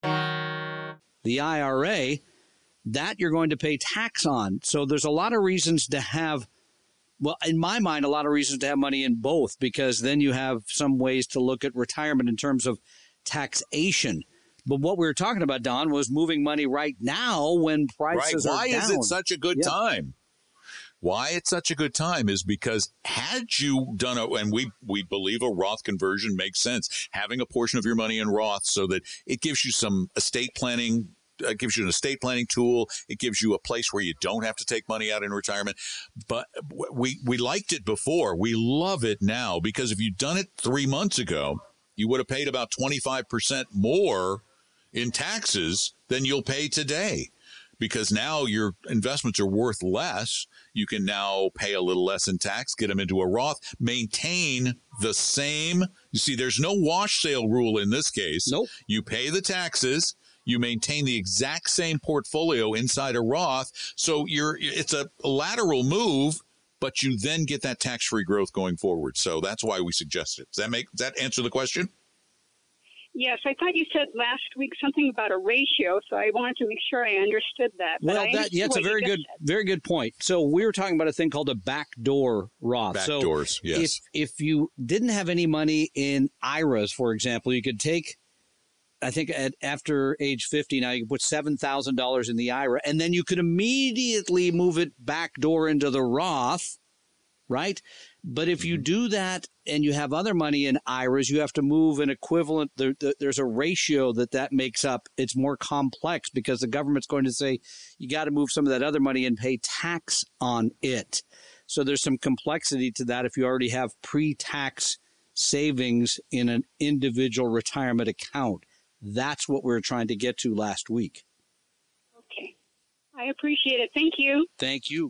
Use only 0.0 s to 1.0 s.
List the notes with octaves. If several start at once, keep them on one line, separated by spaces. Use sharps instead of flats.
D#3 F#3